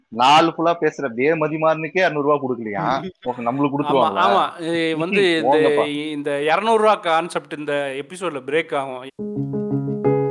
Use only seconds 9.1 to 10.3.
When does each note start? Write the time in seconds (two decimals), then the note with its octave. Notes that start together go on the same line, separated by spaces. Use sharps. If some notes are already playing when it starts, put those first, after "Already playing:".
9.19 G#3
9.36 C#3
9.53 G#3
9.71 C#3
9.87 G#3
10.04 C#3 G#4 B4